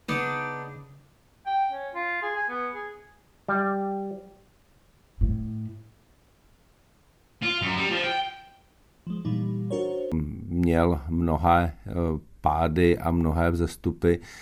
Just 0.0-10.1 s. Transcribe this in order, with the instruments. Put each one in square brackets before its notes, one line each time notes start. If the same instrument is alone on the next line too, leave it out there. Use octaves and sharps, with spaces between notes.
[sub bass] C#3 [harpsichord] B3 [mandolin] D4 D#4
[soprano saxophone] G5
C#4
F4
G#4
G#5
B3
G#4
[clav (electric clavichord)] G3
[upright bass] A2
[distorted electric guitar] F4
F#2
G3
F3
G5
[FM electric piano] F3 G#3
A#2 E3 G3 D#4
D4 F#4 A#4 C5 C#5